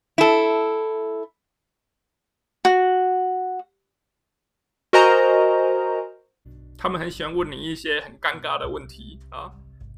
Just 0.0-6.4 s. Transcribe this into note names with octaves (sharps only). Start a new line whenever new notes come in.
E4 A4
F#4
F#4 A#4 C5 D#5 G#5 A#5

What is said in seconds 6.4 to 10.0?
他们很喜欢问你一些很尴尬的问题啊。